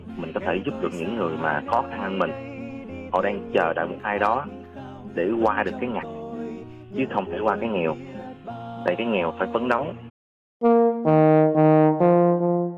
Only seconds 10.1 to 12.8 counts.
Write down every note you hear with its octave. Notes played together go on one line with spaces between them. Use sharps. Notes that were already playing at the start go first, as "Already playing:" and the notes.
A#3
D#3
D#3
F3
F3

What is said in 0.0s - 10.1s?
mình có thể giúp được những người mà khó khăn hơn mình. Họ đang chờ đợi một ai đó để qua được cái ngặt, chứ không thể qua cái nghèo. Tại cái nghèo phải phấn đấu,